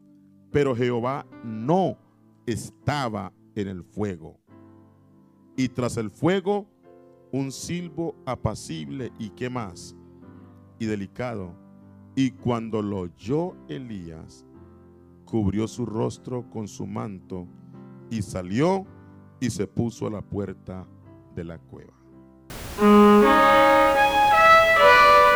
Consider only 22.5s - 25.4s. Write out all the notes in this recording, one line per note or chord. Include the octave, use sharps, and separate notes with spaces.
G#3
C#4 D#4
G#5
E5
B4 D5